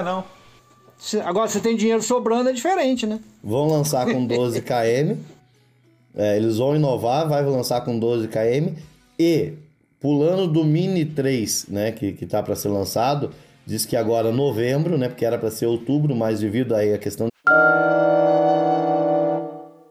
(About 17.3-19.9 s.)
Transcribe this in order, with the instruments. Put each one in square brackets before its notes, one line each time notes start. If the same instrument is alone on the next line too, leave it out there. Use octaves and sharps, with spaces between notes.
[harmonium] D#3 E3 D4 [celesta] D#5 F6 [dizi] F#5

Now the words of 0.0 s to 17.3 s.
Não. Agora, você tem dinheiro sobrando, é diferente, né? Vão lançar com 12 km. É, eles vão inovar, vai lançar com 12 km. E pulando do Mini 3, né, que, que tá para ser lançado, diz que agora novembro, né, porque era para ser outubro, mas devido aí a questão